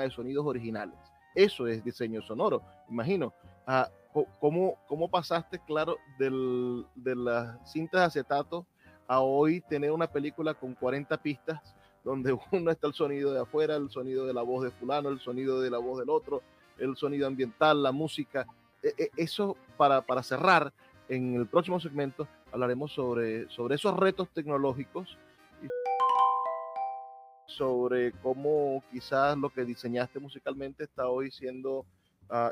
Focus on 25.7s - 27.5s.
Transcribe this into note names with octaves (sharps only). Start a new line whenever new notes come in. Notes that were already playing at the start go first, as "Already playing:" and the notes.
Already playing: B4
G5
C6
B5
G5 C6
E5
G5